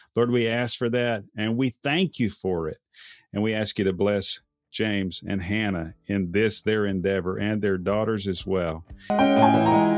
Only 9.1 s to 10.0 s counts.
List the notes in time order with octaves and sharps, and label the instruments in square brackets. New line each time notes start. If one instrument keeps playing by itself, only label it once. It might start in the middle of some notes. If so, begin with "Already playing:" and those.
Already playing: [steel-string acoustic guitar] G#3 [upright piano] D#5 F#5
[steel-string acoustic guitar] C#4 [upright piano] G5
[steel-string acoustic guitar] A2
[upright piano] G#5
[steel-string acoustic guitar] E3
[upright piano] A#5
[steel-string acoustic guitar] G#3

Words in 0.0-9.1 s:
Lord, we ask for that and we thank you for it. And we ask you to bless James and Hannah in this, their endeavor, and their daughters as well,